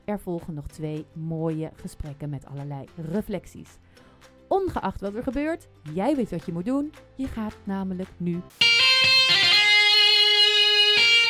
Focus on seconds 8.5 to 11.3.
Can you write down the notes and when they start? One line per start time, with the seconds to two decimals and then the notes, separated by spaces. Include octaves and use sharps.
8.62 A#4
8.80 C5
9.04 C5
9.29 F4
9.36 G4
9.43 F4
9.53 G#4
10.97 A#4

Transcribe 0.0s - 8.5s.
er volgen nog twee mooie gesprekken met allerlei reflecties. Ongeacht wat er gebeurt, jij weet wat je moet doen. Je gaat namelijk nu